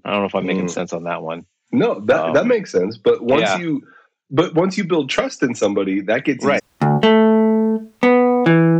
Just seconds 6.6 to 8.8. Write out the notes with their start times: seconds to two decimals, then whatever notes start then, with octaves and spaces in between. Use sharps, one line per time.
6.81 D2
7.03 A3
8.03 B3
8.46 E3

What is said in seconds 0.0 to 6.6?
I don't know if I'm making mm. sense on that one. No, that um, that makes sense. But once yeah. you but once you build trust in somebody, that gets right.